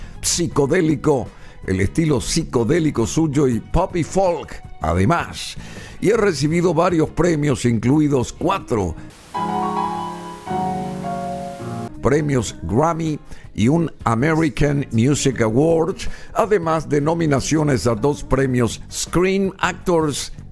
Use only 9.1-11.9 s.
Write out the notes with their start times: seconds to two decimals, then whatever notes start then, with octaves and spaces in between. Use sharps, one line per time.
9.34 G#2 F3 G#3 G#5 B5
9.48 F#5 A#5
9.62 A#5 C#6
9.76 G#5 B5
10.46 D#2 C#3 F#3 F#5 A#5
11.03 C#5 F5
11.59 A#2 F3 G#3